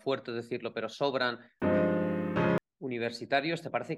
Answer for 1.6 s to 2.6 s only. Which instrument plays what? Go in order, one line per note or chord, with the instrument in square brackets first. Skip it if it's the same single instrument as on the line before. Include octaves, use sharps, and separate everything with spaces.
[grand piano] G2 F3 G#3 C4 D#4
C#3 F3 G#3 C#4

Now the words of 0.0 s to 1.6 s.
fuerte decirlo, pero sobran